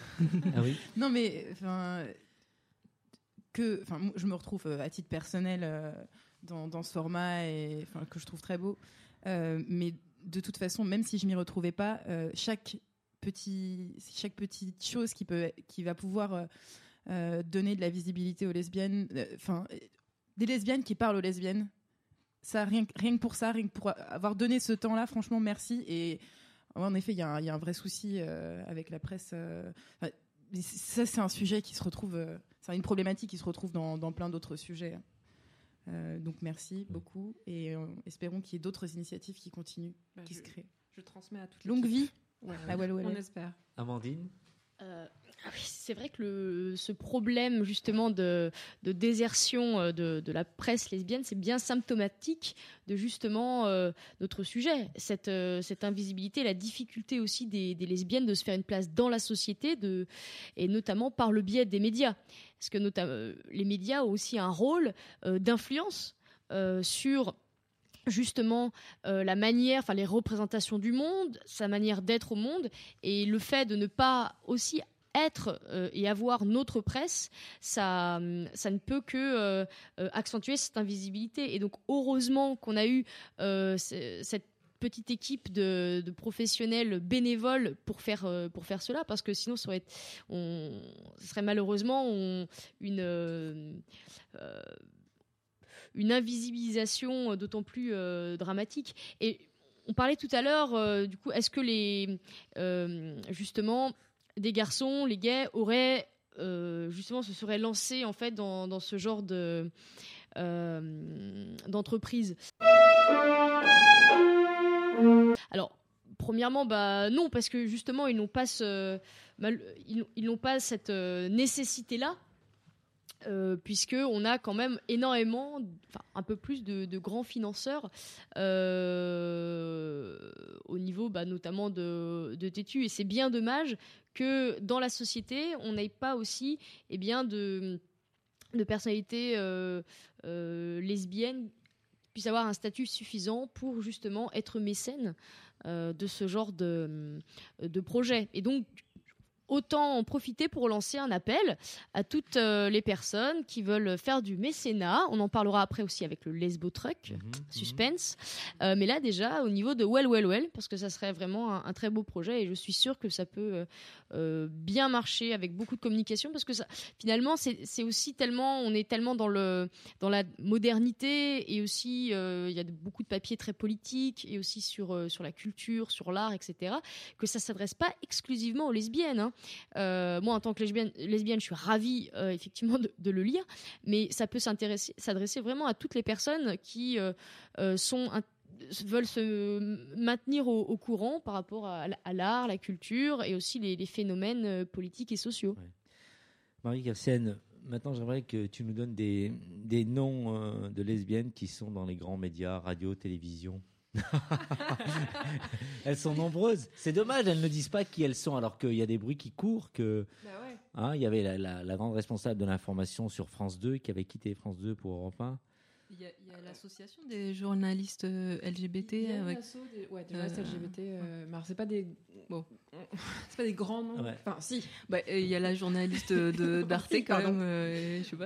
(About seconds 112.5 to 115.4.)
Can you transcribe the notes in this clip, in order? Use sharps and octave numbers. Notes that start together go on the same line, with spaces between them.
E5
D4
G#5
F4
A#3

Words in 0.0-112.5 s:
Ah oui Non, mais enfin, que, enfin, moi, je me retrouve euh, à titre personnel euh, dans, dans ce format et enfin que je trouve très beau. Euh, mais de toute façon, même si je m'y retrouvais pas, euh, chaque petit, chaque petite chose qui peut, qui va pouvoir euh, euh, donner de la visibilité aux lesbiennes, euh, enfin, euh, des lesbiennes qui parlent aux lesbiennes. Ça, rien, que- rien que pour ça, rien que pour avoir donné ce temps-là, franchement, merci. Et en effet, il y, a un- il y a un vrai souci euh, avec la presse. euh, ça, c'est un sujet qui se retrouve, euh, c'est une problématique qui se retrouve dans, dans plein d'autres sujets. Euh, donc merci beaucoup et euh, espérons qu'il y ait d'autres initiatives qui continuent, Bah, qui je- se créent. Je transmets à toute Longue vie. Ouais, Ah, ouais, ouais, on espère. Amandine Euh, ah oui, c'est vrai que le, ce problème justement de, de désertion euh, de, de la presse lesbienne, c'est bien symptomatique de justement euh, notre sujet, cette, euh, cette invisibilité, la difficulté aussi des, des lesbiennes de se faire une place dans la société, de, et notamment par le biais des médias. Parce que notamment, euh, les médias ont aussi un rôle euh, d'influence euh, sur justement euh, la manière, enfin les représentations du monde, sa manière d'être au monde, et le fait de ne pas aussi être euh, et avoir notre presse, ça, hum, ça ne peut que euh, euh, accentuer cette invisibilité. Et donc heureusement qu'on a eu euh, ce- cette petite équipe de, de professionnels bénévoles pour faire euh, pour faire cela parce que sinon ça on ce serait malheureusement une euh, euh, une invisibilisation d'autant plus euh, dramatique. Et on parlait tout à l'heure euh, du coup est-ce que les euh, justement des garçons les gays auraient euh, justement se seraient lancés en fait dans, ce genre de euh, d'entreprise?